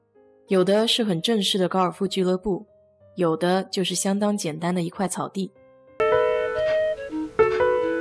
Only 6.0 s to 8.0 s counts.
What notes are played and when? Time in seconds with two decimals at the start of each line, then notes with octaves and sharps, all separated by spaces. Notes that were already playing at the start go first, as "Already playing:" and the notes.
Already playing: A4 D#5
6.12 B4
6.55 D#5
6.97 C#5
7.11 D#4
7.38 F#4 A4
7.60 B4
7.81 E4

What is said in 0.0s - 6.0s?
有的是很正式的高尔夫俱乐部。有的就是相当简单的一块草地。